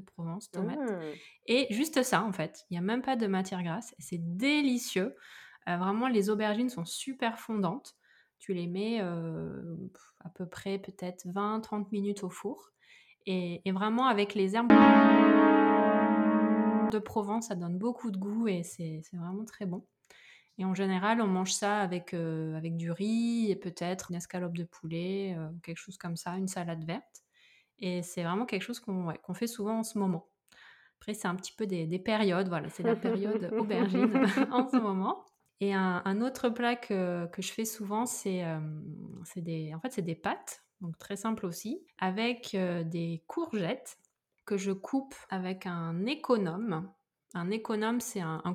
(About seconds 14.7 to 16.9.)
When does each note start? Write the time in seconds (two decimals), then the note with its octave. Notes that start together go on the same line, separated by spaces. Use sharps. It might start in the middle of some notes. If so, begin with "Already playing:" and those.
Already playing: G#3 A3 C#4 D#4
14.82 C#4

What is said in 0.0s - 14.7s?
Provence, tomates. Mmh. Et juste ça, en fait. Il n'y a même pas de matière grasse. C'est délicieux. Euh, vraiment, les aubergines sont super fondantes. Tu les mets euh, à peu près peut-être 20-30 minutes au four. Et, et, vraiment, avec les herbes